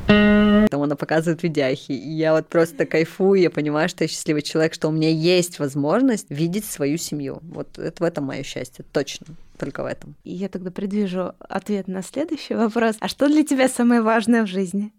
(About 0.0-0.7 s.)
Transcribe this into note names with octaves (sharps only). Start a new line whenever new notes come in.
G#3